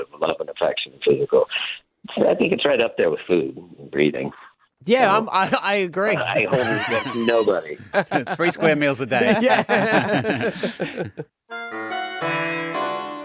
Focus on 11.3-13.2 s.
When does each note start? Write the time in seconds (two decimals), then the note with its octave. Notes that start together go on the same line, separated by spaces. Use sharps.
11.50 A#3 F5
11.71 A2
11.90 F#4 F5 F#5
12.21 D3 E3 E4
12.74 G#3 D4 F4 F#4